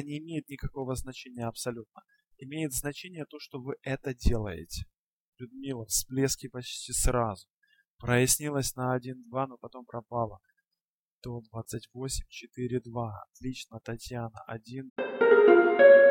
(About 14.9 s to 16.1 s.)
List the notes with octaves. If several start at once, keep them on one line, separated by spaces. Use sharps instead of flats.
C5
A#4
G#4
F4
C#5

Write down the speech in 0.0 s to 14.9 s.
не имеет никакого значения абсолютно. Имеет значение то, что вы это делаете. Людмила, всплески почти сразу. Прояснилось на 1-2, но потом пропало. То 28, 4, 2. Отлично, Татьяна. 1,